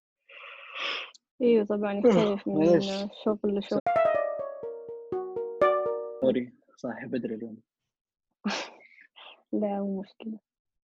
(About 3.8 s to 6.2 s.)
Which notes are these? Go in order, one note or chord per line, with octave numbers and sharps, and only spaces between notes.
F5
E5
D#5
C#5 D5
C#5
A#4
A#4
F#4
A#4
F#4 D5
A#4